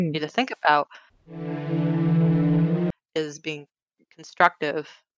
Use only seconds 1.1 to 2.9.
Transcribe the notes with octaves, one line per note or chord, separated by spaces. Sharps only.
D3 E3
D#3 F3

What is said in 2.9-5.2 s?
is being constructive